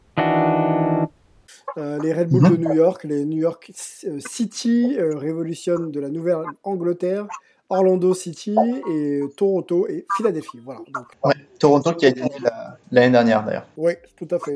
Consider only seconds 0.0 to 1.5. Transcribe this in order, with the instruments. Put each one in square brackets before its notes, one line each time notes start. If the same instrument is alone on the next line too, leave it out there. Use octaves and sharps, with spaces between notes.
[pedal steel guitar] D#3 E3 D4 F#4